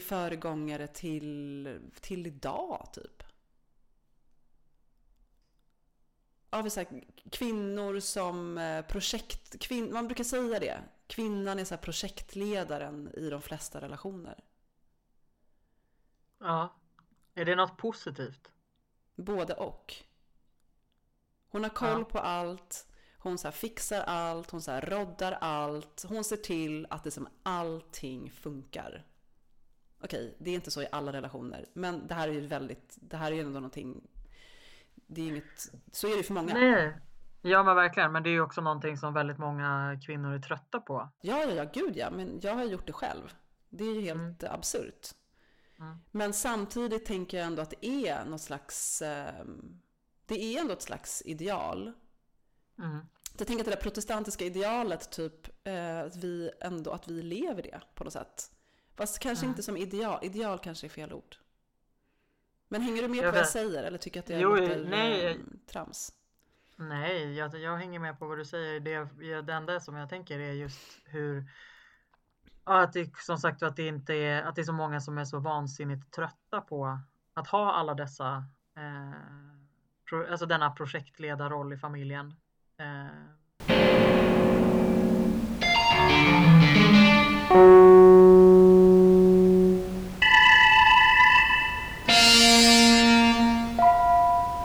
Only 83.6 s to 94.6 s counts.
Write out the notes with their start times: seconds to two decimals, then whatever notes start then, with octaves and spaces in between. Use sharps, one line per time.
83.69 F#3 A3 A#3 D4 G#4 C5
85.63 F5
85.76 A#5
85.91 D2
86.10 D3
86.26 F3
86.44 E3
86.62 D3
86.76 G#3
86.95 D4
87.51 F#3 F#4
90.22 A5 B5
92.09 A#3 D4 F5
93.79 F5 B5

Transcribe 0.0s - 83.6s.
föregångare till, till idag typ. Av så här, kvinnor som eh, projekt... Kvin, man brukar säga det. Kvinnan är så projektledaren i de flesta relationer. Ja. Är det något positivt? Både och. Hon har koll ja. på allt. Hon så fixar allt, hon så roddar allt. Hon ser till att det som allting funkar. Okej, det är inte så i alla relationer, men det här är ju väldigt, det här är ju ändå någonting, det är inget, så är det för många. Nej, ja men verkligen, men det är ju också någonting som väldigt många kvinnor är trötta på. Ja, ja, ja, gud ja, men jag har gjort det själv. Det är ju helt mm. absurt. Mm. Men samtidigt tänker jag ändå att det är något slags, ehm, det är ändå ett slags ideal Mm. Jag tänker att det där protestantiska idealet, typ, eh, att vi ändå att vi lever det på något sätt. Fast kanske mm. inte som ideal, ideal kanske är fel ord. Men hänger du med jag på vad jag säger eller tycker att det är jo, lite nej. trams? Nej, jag, jag hänger med på vad du säger. Det, det enda som jag tänker är just hur att det som sagt att det inte är att det är så många som är så vansinnigt trötta på att ha alla dessa eh, pro, alltså denna projektledarroll i familjen. Eh.